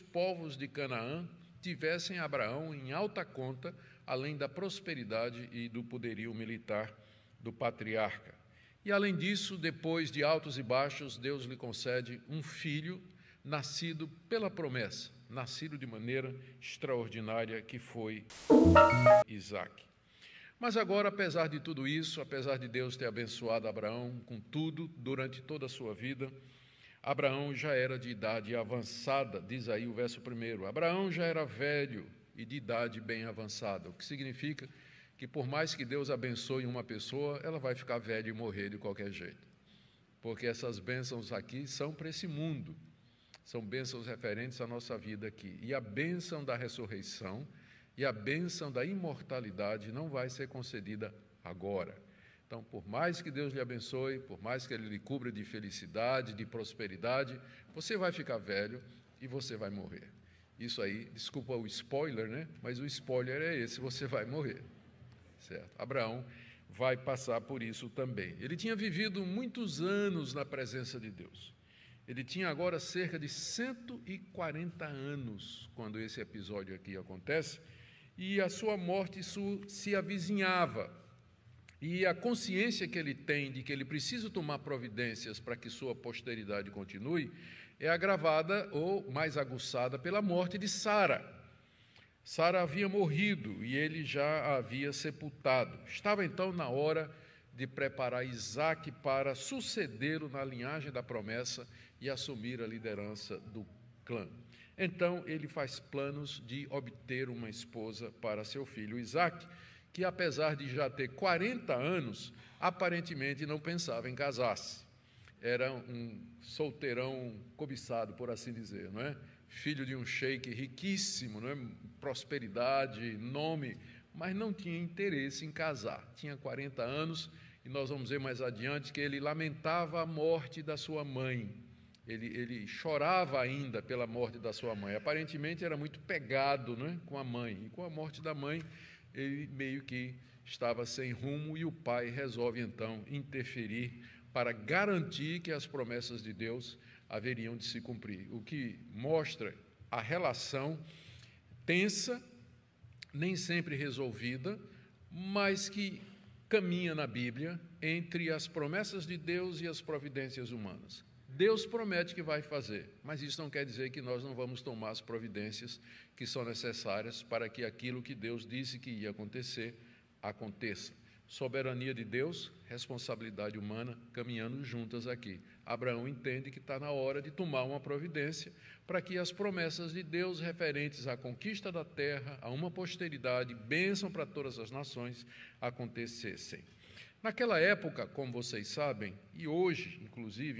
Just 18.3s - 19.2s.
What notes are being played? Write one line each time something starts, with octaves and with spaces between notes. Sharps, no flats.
B3 C4 D4 D#4 A4 A#4
F2 E4
D5 D#5 A#5 E6 F6
B2 C#7
D#5 G#5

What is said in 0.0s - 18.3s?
povos de Canaã tivessem Abraão em alta conta, além da prosperidade e do poderio militar do patriarca. E além disso, depois de altos e baixos, Deus lhe concede um filho nascido pela promessa, nascido de maneira extraordinária, que foi